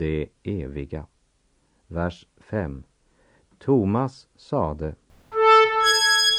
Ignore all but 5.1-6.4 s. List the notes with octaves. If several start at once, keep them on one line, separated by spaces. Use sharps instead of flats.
A4
G#6